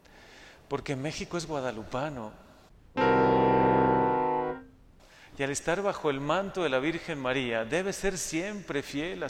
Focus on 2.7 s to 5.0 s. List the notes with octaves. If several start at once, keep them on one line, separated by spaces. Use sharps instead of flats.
C2 D#3 C4 F#4 A#4 B4 A5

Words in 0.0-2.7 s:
Porque México es guadalupano